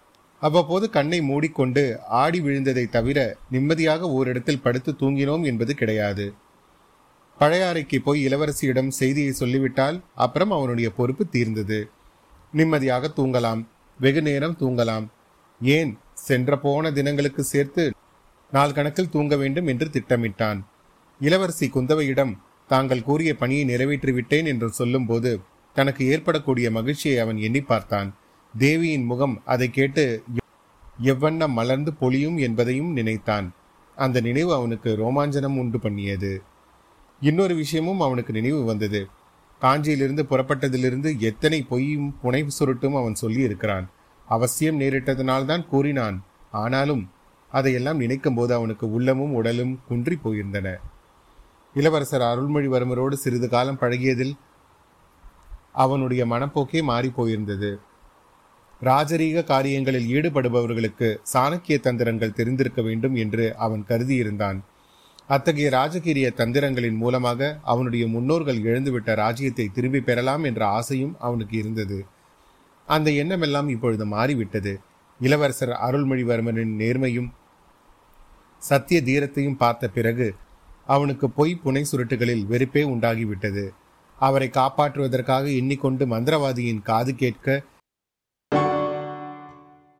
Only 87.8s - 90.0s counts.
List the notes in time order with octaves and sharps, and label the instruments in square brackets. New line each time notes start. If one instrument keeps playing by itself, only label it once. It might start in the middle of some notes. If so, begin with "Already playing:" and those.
[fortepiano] D3 F#3 D4 F#5 C#6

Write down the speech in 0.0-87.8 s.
அவ்வப்போது கண்ணை மூடிக்கொண்டு ஆடி விழுந்ததை தவிர நிம்மதியாக ஓரிடத்தில் படுத்து தூங்கினோம் என்பது கிடையாது. பழையாறைக்கு போய் இளவரசியிடம் செய்தியை சொல்லிவிட்டால் அப்புறம் அவனுடைய பொறுப்பு தீர்ந்தது. நிம்மதியாக தூங்கலாம். வெகு நேரம் தூங்கலாம். ஏன் சென்ற போன தினங்களுக்கு சேர்த்து நாள் கணக்கில் தூங்க வேண்டும் என்று திட்டமிட்டான். இளவரசி குந்தவையிடம் தாங்கள் கூறிய பணியை நிறைவேற்றிவிட்டேன் என்று சொல்லும்போது தனக்கு ஏற்படக்கூடிய மகிழ்ச்சியை அவன் எண்ணி பார்த்தான். தேவியின் முகம் அதை கேட்டு எவ்வண்ணம் மலர்ந்து பொழியும் என்பதையும் நினைத்தான். அந்த நினைவு அவனுக்கு ரோமாஞ்சனம் உண்டு பண்ணியது. இன்னொரு விஷயமும் அவனுக்கு நினைவு வந்தது. காஞ்சியிலிருந்து புறப்பட்டதிலிருந்து எத்தனை பொய்யும் புனை சுருட்டும் அவன் சொல்லி இருக்கிறான் அவசியம் நேரிட்டதனால்தான் கூறினான். ஆனாலும் அதையெல்லாம் நினைக்கும் போது அவனுக்கு உள்ளமும் உடலும் குன்றி போயிருந்தன. இளவரசர் அருள்மொழிவர்மரோடு சிறிது காலம் பழகியதில் அவனுடைய மனப்போக்கே மாறி போயிருந்தது. ராஜரீக காரியங்களில் ஈடுபடுபவர்களுக்கு சாணக்கிய தந்திரங்கள் தெரிந்திருக்க வேண்டும் என்று அவன் கருதியிருந்தான். அத்தகைய ராஜகீரிய தந்திரங்களின் மூலமாக அவனுடைய முன்னோர்கள் இழந்துவிட்ட ராஜ்யத்தை திரும்பி பெறலாம் என்ற ஆசையும் அவனுக்கு இருந்தது. அந்த எண்ணமெல்லாம் இப்பொழுது மாறிவிட்டது. இளவரசர் அருள்மொழிவர்மனின் நேர்மையும் சத்திய தீரத்தையும் பார்த்த பிறகு அவனுக்கு பொய் புனை சுருட்டுகளில் வெறுப்பே உண்டாகிவிட்டது. அவரை காப்பாற்றுவதற்காக எண்ணிக்கொண்டு மந்திரவாதியின் காது கேட்க